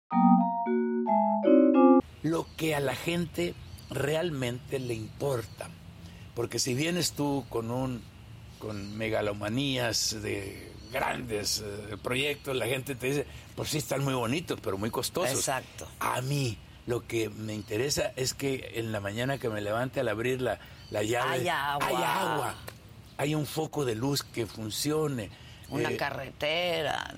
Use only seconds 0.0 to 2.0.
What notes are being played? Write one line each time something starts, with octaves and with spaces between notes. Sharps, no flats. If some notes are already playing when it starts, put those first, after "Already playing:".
F#3 A#3 B3 G5 A#5 D#6
F5 A#5
A#3 F#4
G#3 E5 G#5 A5
C4 D#4 E4 F#4 C#5 D5
C4 C#4 F4 C5 G#5 D6